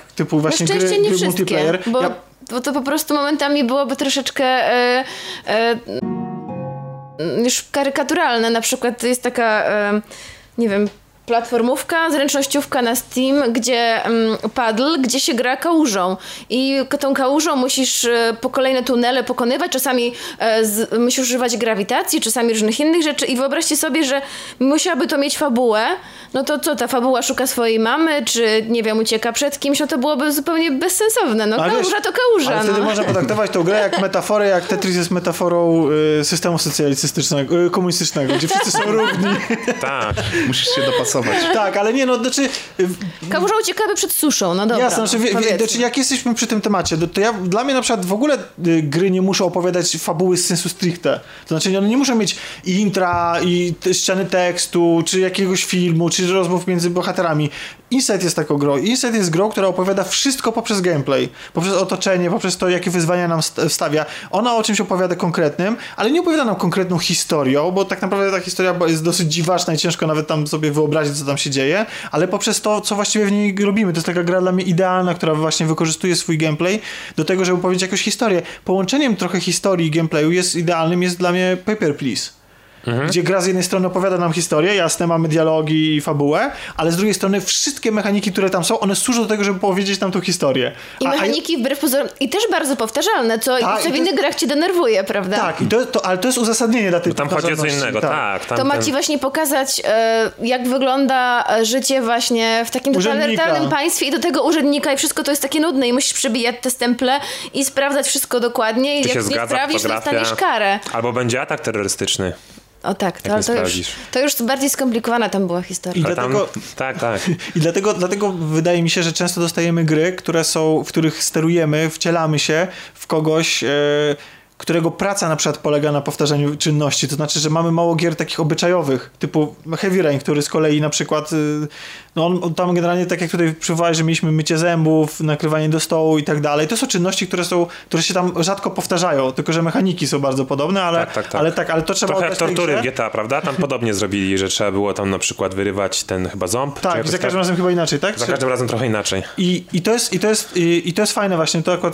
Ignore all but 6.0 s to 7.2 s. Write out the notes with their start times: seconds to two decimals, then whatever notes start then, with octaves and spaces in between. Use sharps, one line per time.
6.01 D#3 F#3 A#3 F4 F#4
6.48 C#3 C5 G#5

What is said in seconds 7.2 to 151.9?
już karykaturalne. Na przykład jest taka, e, nie wiem, platformówka, zręcznościówka na Steam, gdzie um, paddle, gdzie się gra kałużą i tą kałużą musisz e, po kolejne tunele pokonywać, czasami e, z, musisz używać grawitacji, czasami różnych innych rzeczy i wyobraźcie sobie, że musiałaby to mieć fabułę, no to co, ta fabuła szuka swojej mamy, czy nie wiem, ucieka przed kimś, no to byłoby zupełnie bezsensowne. No ale kałuża to kałuża. Ale no. wtedy można potraktować tą grę jak metaforę, jak Tetris jest metaforą y, systemu socjalistycznego, y, komunistycznego, gdzie wszyscy są równi. Tak. Musisz się dopasować. tak, ale nie, no, znaczy... y, Kałuża uciekałaby przed suszą, no dobra. Jasne, znaczy, wie, znaczy jak jesteśmy przy tym temacie, to, ja, dla mnie na przykład w ogóle y, gry nie muszą opowiadać fabuły z sensu stricte. To znaczy one nie muszą mieć intra, i ściany tekstu, czy jakiegoś filmu, czy rozmów między bohaterami. Insight jest taką grą. Insight jest grą, która opowiada wszystko poprzez gameplay, poprzez otoczenie, poprzez to, jakie wyzwania nam st- stawia. Ona o czymś opowiada konkretnym, ale nie opowiada nam konkretną historią, bo tak naprawdę ta historia jest dosyć dziwaczna i ciężko nawet tam sobie wyobrazić, co tam się dzieje, ale poprzez to, co właściwie w niej robimy. To jest taka gra dla mnie idealna, która właśnie wykorzystuje swój gameplay do tego, żeby powiedzieć jakąś historię. Połączeniem trochę historii i gameplayu jest idealnym, jest dla mnie Paper Please. Gdzie gra z jednej strony opowiada nam historię, jasne, mamy dialogi i fabułę, ale z drugiej strony wszystkie mechaniki, które tam są, one służą do tego, żeby powiedzieć nam tą historię. I A- a- mechaniki wbrew pozorom, i też bardzo powtarzalne, co, Tak, co w innych grach cię denerwuje, prawda? Tak, i to, to, ale to jest uzasadnienie dla tej Bo tam chodzi o co innego, tak. tam To ma ci właśnie pokazać, e, jak wygląda e, życie właśnie w takim totalitarnym państwie i do tego urzędnika i wszystko to jest takie nudne i musisz przebijać te stemple i sprawdzać wszystko dokładnie i Czy jak się nie zgadza sprawdzisz, to dostaniesz karę. Albo będzie atak terrorystyczny. O tak, to, to, już, to już bardziej skomplikowana tam była historia. I dlatego, tam, tak, tak. I dlatego, dlatego wydaje mi się, że często dostajemy gry, które są, w których sterujemy, wcielamy się w kogoś, e, którego praca na przykład polega na powtarzaniu czynności. To znaczy, że mamy mało gier takich obyczajowych, typu Heavy Rain, który z kolei na przykład, y, no on, on tam generalnie, tak jak tutaj przywołałeś, że mieliśmy mycie zębów, nakrywanie do stołu i tak dalej. To są czynności, które są, które się tam rzadko powtarzają, tylko że mechaniki są bardzo podobne, ale Tak, tak, tak. ale, tak, ale to trzeba Trochę jak tortury w GTA, prawda? Tam podobnie zrobili, że trzeba było tam na przykład wyrywać ten chyba ząb. Tak, za każdym razem chyba inaczej, tak? Za każdym razem trochę inaczej. I, i, to jest, i, to jest, i, I to jest fajne właśnie, to akurat